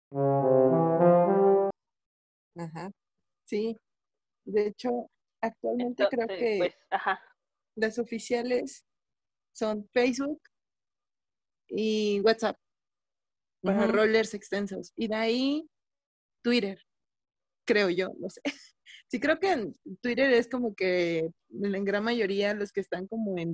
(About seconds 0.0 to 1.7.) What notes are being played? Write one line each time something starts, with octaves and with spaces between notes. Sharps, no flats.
C#3
C3
E3
F3
G3